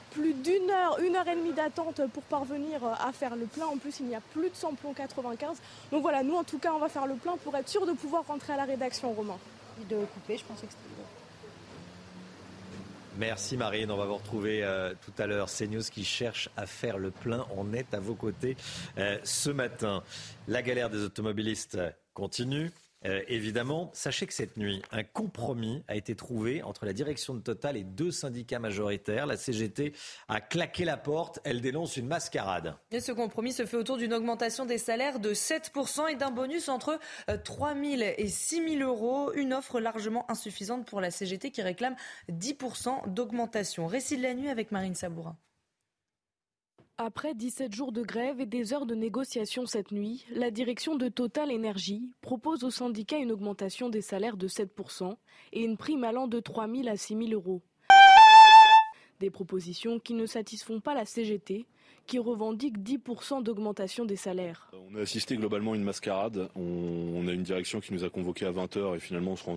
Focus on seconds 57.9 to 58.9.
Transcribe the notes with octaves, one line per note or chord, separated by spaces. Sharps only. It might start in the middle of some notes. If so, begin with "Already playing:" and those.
Already playing: G5
A5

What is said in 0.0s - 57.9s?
plus d'une heure, une heure et demie d'attente pour parvenir à faire le plein. En plus, il n'y a plus de samplon 95. Donc voilà, nous en tout cas, on va faire le plein pour être sûr de pouvoir rentrer à la rédaction, Romain. De couper, je pensais que Merci Marine, on va vous retrouver euh, tout à l'heure. CNews qui cherche à faire le plein, on est à vos côtés euh, ce matin. La galère des automobilistes continue. Euh, évidemment, sachez que cette nuit, un compromis a été trouvé entre la direction de Total et deux syndicats majoritaires. La CGT a claqué la porte. Elle dénonce une mascarade. Et ce compromis se fait autour d'une augmentation des salaires de 7% et d'un bonus entre 3 euh, 000 et 6 000 euros. Une offre largement insuffisante pour la CGT qui réclame 10% d'augmentation. Récit de la nuit avec Marine Sabourin. Après 17 jours de grève et des heures de négociation cette nuit, la direction de Total Energy propose aux syndicats une augmentation des salaires de 7% et une prime allant de 3 000 à 6 000 euros.